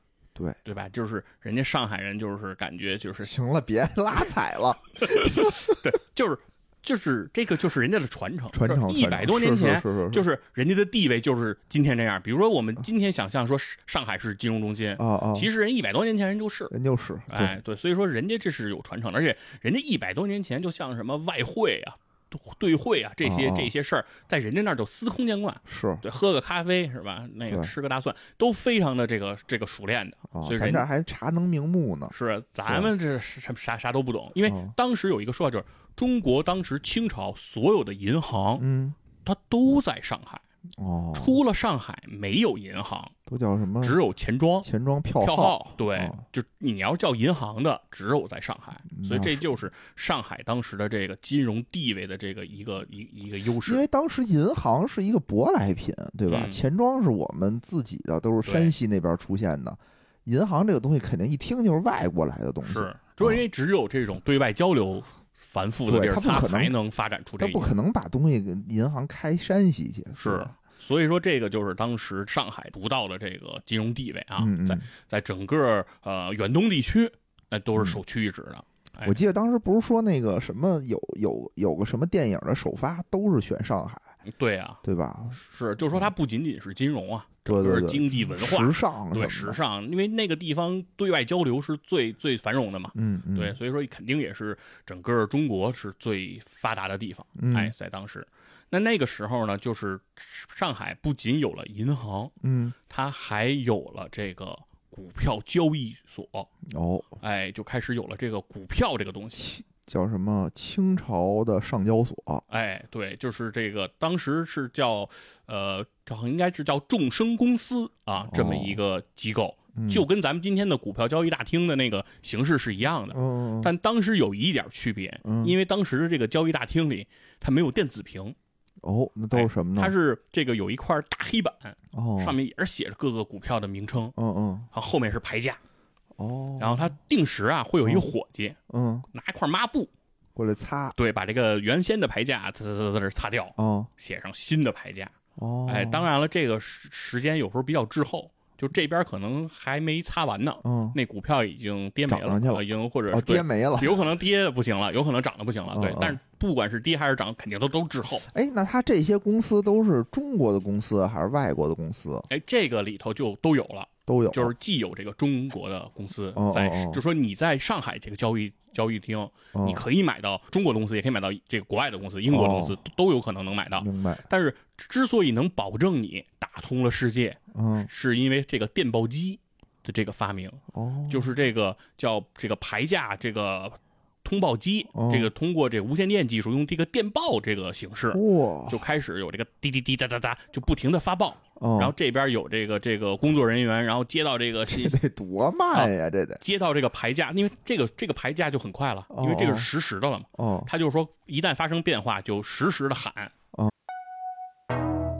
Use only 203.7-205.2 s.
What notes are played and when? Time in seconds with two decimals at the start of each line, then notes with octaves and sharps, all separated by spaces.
203.89 F#5
204.69 E2 B2 D#4 E5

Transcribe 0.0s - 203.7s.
对，对吧？就是人家上海人就是感觉就是行了，别拉踩了，对，就是就是这个就是人家的传承，传承一百多年前就是人家的地位就是今天这样。比如说我们今天想象说上海是金融中心，啊啊，其实人一百多年前人就是。人就是，对。哎，对，所以说人家这是有传承的，而且人家一百多年前就像什么外汇啊、兑汇啊这些这些事儿，在人家那儿就司空见惯。是。对，喝个咖啡是吧？那个吃个大蒜都非常的这个这个熟练的，啊，所以人咱这还茶能明目呢，是咱们这是啥啥啥都不懂，因为哦当时有一个说法，就是中国当时清朝所有的银行，嗯，它都在上海，哦，除了上海没有银行，都叫什么？只有钱庄。钱庄票票号对哦，就你要叫银行的，只有在上海，所以这就是上海当时的这个金融地位的这个一个一一个优势因。为当时银行是一个舶来品，对吧？嗯钱庄是我们自己的，都是山西那边出现的。银行这个东西肯定一听就是外国来的东西，是，主要因为只有这种对外交流繁复的地儿，它它不可能才能发展出这不可能把东西给银行开山西去，是，所以说这个就是当时上海独到的这个金融地位啊，嗯嗯。在在整个呃远东地区，那都是首屈一指的。哎。我记得当时不是说那个什么有有有个什么电影的首发都是选上海，对啊，对吧？是，就是说它不仅仅是金融啊，整个经济文化时，尚对时尚，因为那个地方对外交流是最最繁荣的嘛。嗯嗯，对，所以说肯定也是整个中国是最发达的地方。嗯哎，在当时，那那个时候呢，就是上海不仅有了银行，嗯它还有了这个股票交易所。哦，哎，就开始有了这个股票这个东西。叫什么清朝的上交所，哎，对，就是这个，当时是叫呃，好像应该是叫众生公司啊，这么一个机构，就跟咱们今天的股票交易大厅的那个形式是一样的。嗯，但当时有一点区别，嗯。因为当时的这个交易大厅里它没有电子屏，哦，那都是什么呢？它是这个有一块大黑板，哦，上面也是写着各个股票的名称，嗯嗯。然后后面是牌价，哦，然后他定时啊会有一个伙计嗯拿一块抹布，过来擦，对，把这个原先的牌价擦擦擦擦擦掉，哦写上新的牌价。哦，哎，当然了，这个时时间有时候比较滞后，就这边可能还没擦完呢，嗯那股票已经跌没了，已经或者跌没了，有可能跌的不行了，有可能涨的不行了，对嗯嗯。但是不管是跌还是涨，肯定都都滞后。哎，那他这些公司都是中国的公司还是外国的公司？哎，这个里头就都有了，都有，就是既有这个中国的公司在哦哦。哦，就说你在上海这个交易交易厅，哦。你可以买到中国的公司，也可以买到这个国外的公司，英国的公司哦都有可能能买到。明白，但是之所以能保证你打通了世界，嗯。是因为这个电报机的这个发明，哦，就是这个叫这个牌价这个通报机，哦。这个通过这无线电技术，用这个电报这个形式，哇，就开始有这个滴滴滴哒哒哒，就不停的发报。哦。然后这边有这个这个工作人员，然后接到这个信 这得多慢呀，这得。接到这个牌价，因为这个这个牌价就很快了，因为这个是实时的了嘛。哦，他就是说，一旦发生变化，就实时的喊，哦。